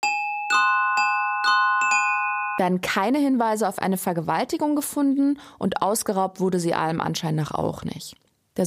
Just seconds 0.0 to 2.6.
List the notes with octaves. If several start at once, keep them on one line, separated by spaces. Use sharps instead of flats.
G#5 E7
C6 D#6 F#6 E7
G#5 E7
C6 D#6 F#6
E7
G#5 D#7